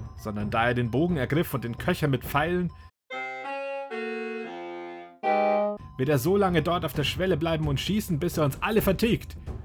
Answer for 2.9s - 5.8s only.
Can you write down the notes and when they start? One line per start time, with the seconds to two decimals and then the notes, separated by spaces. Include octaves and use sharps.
3.11 C3 C5
3.44 C#4
3.90 A#3 F#4 A4
4.44 F2 F3
5.24 G#2 G#3 G4 B4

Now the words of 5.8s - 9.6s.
wird er so lange dort auf der Schwelle bleiben und schießen, bis er uns alle vertilgt.